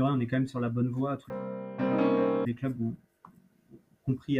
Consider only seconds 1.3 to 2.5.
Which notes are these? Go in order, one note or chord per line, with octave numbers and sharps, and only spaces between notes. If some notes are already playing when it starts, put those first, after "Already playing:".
Already playing: C3 G3 A#3 C4
C3 G3 A#3 C4
D#4
A#3 C#4
C4